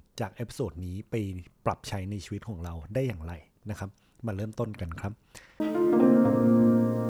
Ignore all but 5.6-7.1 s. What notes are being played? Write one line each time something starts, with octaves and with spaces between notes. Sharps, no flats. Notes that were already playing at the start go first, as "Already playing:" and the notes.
Already playing: A3 D#4
F4
A#3 D4
C4
A#2 A#3
A#2